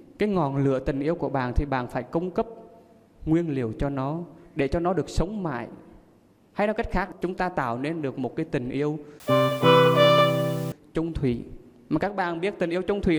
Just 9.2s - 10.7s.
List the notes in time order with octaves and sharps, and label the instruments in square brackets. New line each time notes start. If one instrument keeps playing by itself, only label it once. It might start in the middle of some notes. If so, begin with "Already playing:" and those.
[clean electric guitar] C3 [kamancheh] D5
[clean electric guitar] C3 E3 [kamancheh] B4
[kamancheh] D5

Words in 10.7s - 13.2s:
chung thủy. Mà các bạn biết tình yêu chung thủy